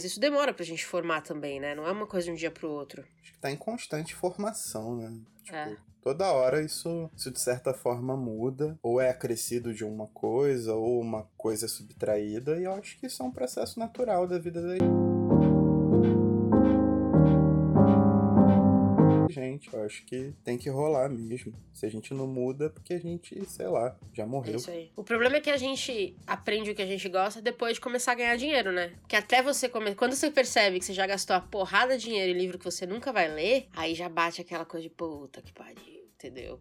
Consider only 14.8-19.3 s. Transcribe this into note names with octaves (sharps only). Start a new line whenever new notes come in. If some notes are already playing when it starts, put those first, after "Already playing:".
Already playing: G#2 F3 C4 D#4
D#2 D#3 G3 A#3 C#4
G#2 F3 A#3
D#2 D#3 G#3 C4
D#2 D#3 G3 C#4
G#2 G3 C#4
G#1 G2 G3 C4
G#2 D#3 G#3 C4